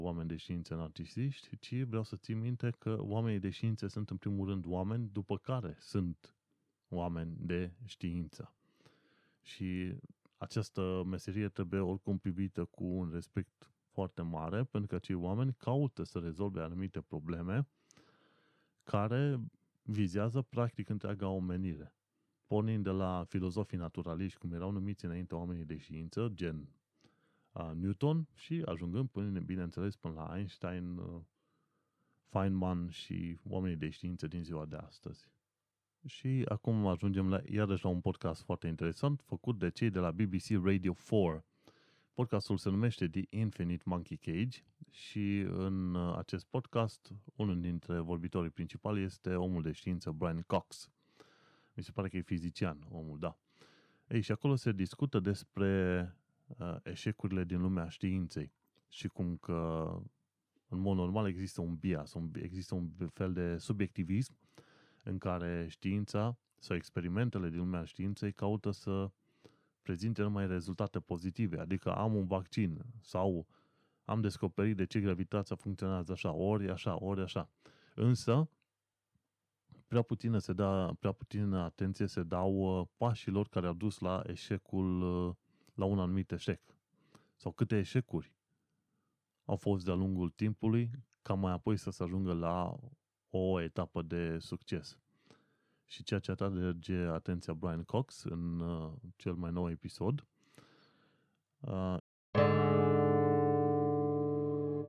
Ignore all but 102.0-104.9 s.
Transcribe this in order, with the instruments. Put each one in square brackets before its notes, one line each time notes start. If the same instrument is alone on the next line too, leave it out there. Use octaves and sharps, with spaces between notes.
[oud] G#2 D3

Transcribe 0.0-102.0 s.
oameni de știință narcisiști, ci vreau să țin minte că oamenii de știință sunt în primul rând oameni, după care sunt oameni de știință. Și această meserie trebuie oricum privită cu un respect foarte mare, pentru că acei oameni caută să rezolve anumite probleme care vizează practic întreaga omenire pornind de la filozofii naturaliști, cum erau numiți înainte oamenii de știință, gen uh, Newton, și ajungând până, bineînțeles, până la Einstein, uh, Feynman și oamenii de știință din ziua de astăzi. Și acum ajungem la, iarăși la un podcast foarte interesant, făcut de cei de la BBC Radio 4. Podcastul se numește The Infinite Monkey Cage și în acest podcast unul dintre vorbitorii principali este omul de știință Brian Cox. Mi se pare că e fizician, omul, da. Ei, și acolo se discută despre uh, eșecurile din lumea științei și cum că în mod normal există un bias, un, există un fel de subiectivism în care știința sau experimentele din lumea științei caută să prezinte numai rezultate pozitive, adică am un vaccin sau am descoperit de ce gravitația funcționează așa, ori așa, ori așa. Însă, prea puțină, se da, prea puțină atenție se dau uh, pașilor care au dus la eșecul, uh, la un anumit eșec. Sau câte eșecuri au fost de-a lungul timpului, ca mai apoi să se ajungă la o etapă de succes. Și ceea ce atrage atenția Brian Cox în uh, cel mai nou episod, uh,